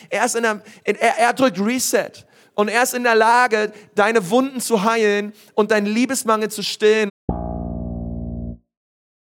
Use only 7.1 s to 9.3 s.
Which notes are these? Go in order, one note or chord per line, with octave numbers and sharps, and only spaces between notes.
A#1 D#2